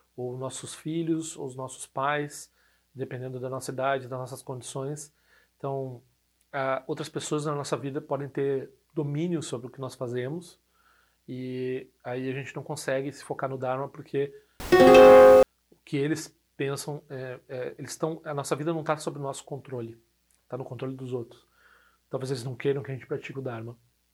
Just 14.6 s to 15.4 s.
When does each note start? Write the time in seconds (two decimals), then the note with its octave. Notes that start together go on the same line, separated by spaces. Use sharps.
14.72 F#4
14.80 C4
14.87 G#4
14.94 C5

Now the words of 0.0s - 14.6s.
ou nossos filhos, ou os nossos pais, dependendo da nossa idade, das nossas condições. Então, outras pessoas na nossa vida podem ter domínio sobre o que nós fazemos, e aí a gente não consegue se focar no Dharma porque